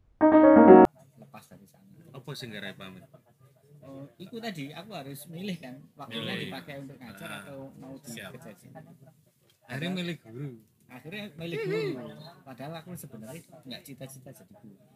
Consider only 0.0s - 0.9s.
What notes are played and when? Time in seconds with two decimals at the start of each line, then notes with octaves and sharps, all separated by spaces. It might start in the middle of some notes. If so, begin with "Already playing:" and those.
0.21 D#4
0.32 D#4
0.43 C#4
0.56 A#3
0.68 F#3